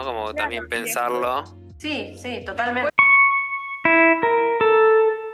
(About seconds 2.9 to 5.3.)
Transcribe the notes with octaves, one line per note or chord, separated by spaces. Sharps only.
C#6
E4
A#4
A4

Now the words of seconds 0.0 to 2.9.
Como Claro, también pensarlo. Sí, sí, totalmente.